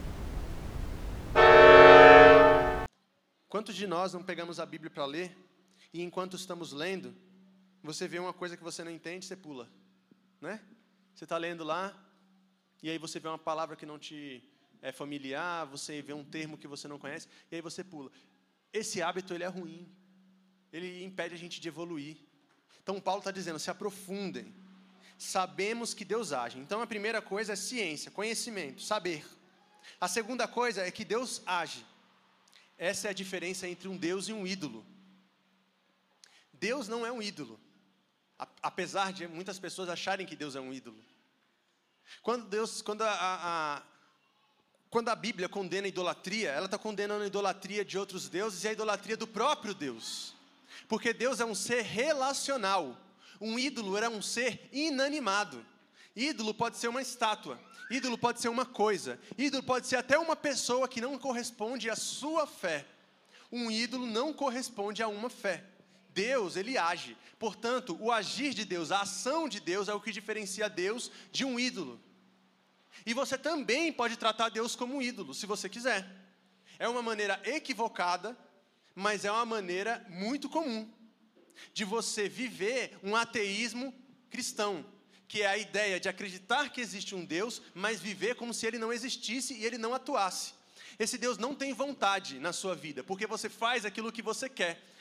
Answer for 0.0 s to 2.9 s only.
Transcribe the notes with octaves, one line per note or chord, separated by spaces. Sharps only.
F#2 C#3 D#4 F#4 A4 E5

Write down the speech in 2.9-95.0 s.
Quantos de nós não pegamos a Bíblia para ler e enquanto estamos lendo, você vê uma coisa que você não entende, você pula, né? Você está lendo lá e aí você vê uma palavra que não te é familiar, você vê um termo que você não conhece e aí você pula. Esse hábito ele é ruim. Ele impede a gente de evoluir. Então Paulo está dizendo: se aprofundem. Sabemos que Deus age. Então a primeira coisa é ciência, conhecimento, saber. A segunda coisa é que Deus age. Essa é a diferença entre um Deus e um ídolo. Deus não é um ídolo, apesar de muitas pessoas acharem que Deus é um ídolo. Quando Deus, quando a, a, quando a Bíblia condena a idolatria, ela está condenando a idolatria de outros deuses e a idolatria do próprio Deus. Porque Deus é um ser relacional. Um ídolo era um ser inanimado. Ídolo pode ser uma estátua, ídolo pode ser uma coisa, ídolo pode ser até uma pessoa que não corresponde à sua fé. Um ídolo não corresponde a uma fé. Deus, ele age. Portanto, o agir de Deus, a ação de Deus é o que diferencia Deus de um ídolo. E você também pode tratar Deus como ídolo, se você quiser. É uma maneira equivocada, mas é uma maneira muito comum de você viver um ateísmo cristão, que é a ideia de acreditar que existe um Deus, mas viver como se ele não existisse e ele não atuasse. Esse Deus não tem vontade na sua vida, porque você faz aquilo que você quer.